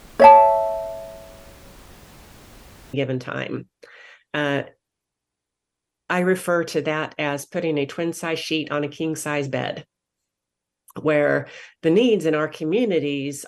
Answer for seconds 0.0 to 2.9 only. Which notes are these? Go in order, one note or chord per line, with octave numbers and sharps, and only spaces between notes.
C#5 E5 A5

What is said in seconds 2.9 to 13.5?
given time. Uh, I refer to that as putting a twin size sheet on a king size bed where the needs in our communities